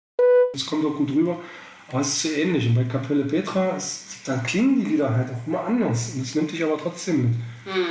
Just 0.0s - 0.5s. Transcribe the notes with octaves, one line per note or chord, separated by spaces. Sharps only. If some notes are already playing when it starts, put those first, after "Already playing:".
B4